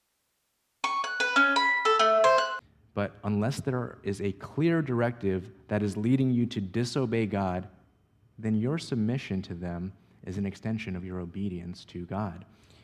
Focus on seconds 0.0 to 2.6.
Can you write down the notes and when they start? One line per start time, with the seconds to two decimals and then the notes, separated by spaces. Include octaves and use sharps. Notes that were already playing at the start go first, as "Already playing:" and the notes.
0.84 C#6
1.04 F#6
1.20 B4
1.36 C#4
1.56 B5
1.85 A4
1.99 A3
2.24 C5
2.38 F#6